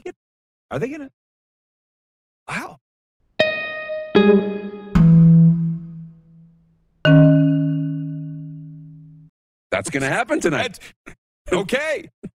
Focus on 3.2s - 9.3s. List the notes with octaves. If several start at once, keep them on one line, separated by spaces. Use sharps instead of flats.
D#5
G3 G#3 G#4
E3
D#3 C#4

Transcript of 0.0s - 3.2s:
Gonna, are they going to? Wow.